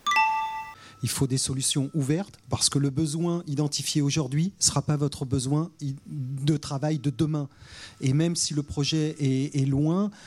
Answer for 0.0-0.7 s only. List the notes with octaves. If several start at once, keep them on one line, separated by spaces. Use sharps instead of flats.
A5 D6 B6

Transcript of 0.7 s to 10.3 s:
Il faut des solutions ouvertes parce que le besoin identifié aujourd'hui ne sera pas votre besoin de travail de demain. Et même si le projet est, loin,